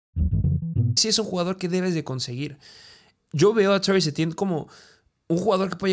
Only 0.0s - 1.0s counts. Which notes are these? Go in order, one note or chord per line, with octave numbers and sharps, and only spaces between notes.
D#1 G#1 D#2 F#3
A1 G2 D#3 G#3
F2 C#3 E3 F3
E3
G#2 B2 A#3 B3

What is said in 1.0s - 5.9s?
sí es un jugador que debes de conseguir. Yo veo a Travis Etienne como un jugador que puede